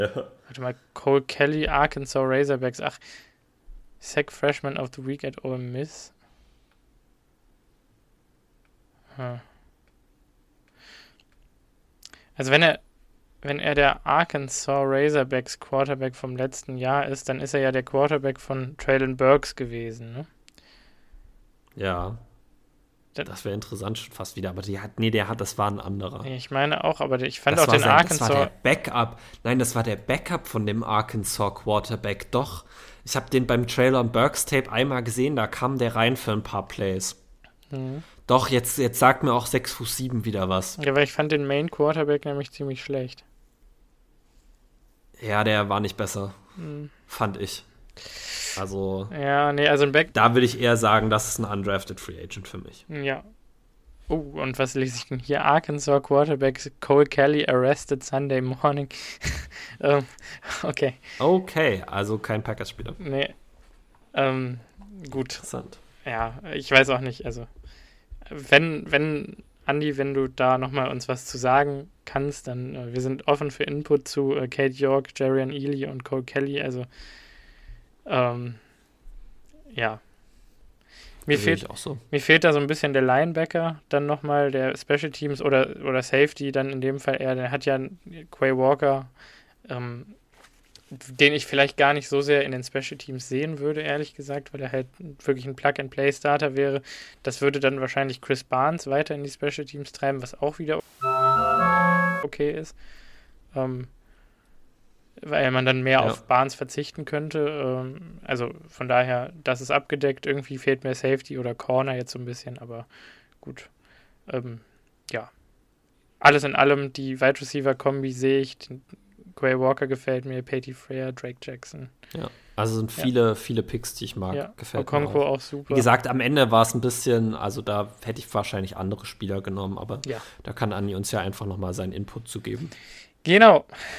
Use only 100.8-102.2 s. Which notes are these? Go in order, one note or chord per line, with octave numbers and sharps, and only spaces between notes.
C3 E6
D2 A#3 F6
F3 C#5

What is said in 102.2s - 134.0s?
okay ist. Ähm, weil man dann mehr ja. auf Barnes verzichten könnte. Ähm, also von daher, das ist abgedeckt. Irgendwie fehlt mir Safety oder Corner jetzt so ein bisschen, aber gut. ähm, ja, alles in allem, die Wide Receiver-Kombi sehe ich. Quay Walker gefällt mir, Patty Freya, Drake Jackson. Ja, also sind viele, ja. viele Picks, die ich mag. Ja, gefällt Okonko mir auch. auch super. Wie gesagt, am Ende war es ein bisschen, also da hätte ich wahrscheinlich andere Spieler genommen, aber ja. da kann Andi uns ja einfach nochmal seinen Input zu geben. Genau.